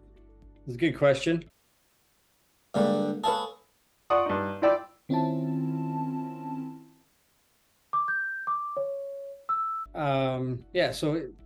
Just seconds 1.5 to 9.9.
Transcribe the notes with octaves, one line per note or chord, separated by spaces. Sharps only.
G2 D3 G3 G#3 A#3 F5
G#4 A4 B4 C#5 F5 A5
F4 D5 F#5 C#6 D#6
G2 D#4
E4 F4 D5 G5 E6
D#3 C4 C#4 E4 F4 A5
D6
G6
D6
C#5
E6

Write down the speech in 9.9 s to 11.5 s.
Um yeah so